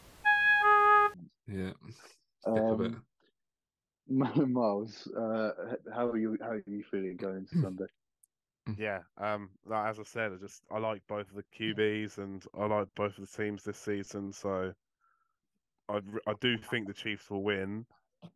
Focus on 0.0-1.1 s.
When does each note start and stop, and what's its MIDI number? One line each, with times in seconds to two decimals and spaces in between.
0.25 0.62 80
0.62 1.06 68